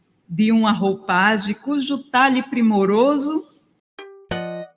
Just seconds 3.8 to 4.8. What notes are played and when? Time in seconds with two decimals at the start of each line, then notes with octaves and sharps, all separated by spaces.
3.99 G4
4.31 F3 D5 D#5 F#5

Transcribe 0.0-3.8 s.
de uma roupagem cujo talhe primoroso